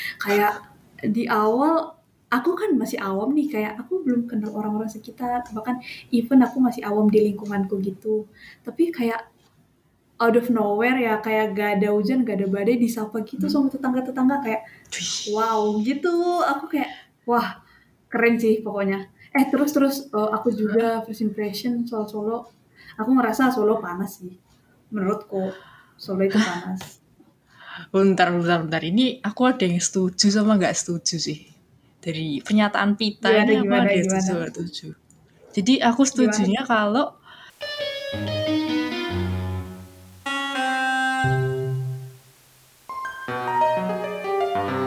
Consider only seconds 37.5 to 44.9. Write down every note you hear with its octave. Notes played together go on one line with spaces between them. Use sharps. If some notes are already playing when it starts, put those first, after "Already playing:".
D5
C#5
G#2
D#5
D#4
B3
F4
F#2
C#4
C4
C3
C6
G6
B2
A#5
D#5
F#3
G#4
D5
G4
F5
G2
C3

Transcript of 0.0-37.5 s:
Kayak di awal aku kan masih awam nih, kayak aku belum kenal orang-orang sekitar. Bahkan even aku masih awam di lingkunganku gitu. Tapi kayak out of nowhere ya kayak gak ada hujan gak ada badai disapa gitu sama tetangga-tetangga kayak wow gitu aku kayak wah keren sih pokoknya eh terus terus eh, aku juga first impression soal Solo aku ngerasa Solo panas sih menurutku Solo itu panas Bentar, bentar, bentar. Ini aku ada yang setuju sama nggak setuju sih. Dari pernyataan Pita Gimana, ini aku gimana, ada yang setuju, setuju. Jadi aku setujunya kalau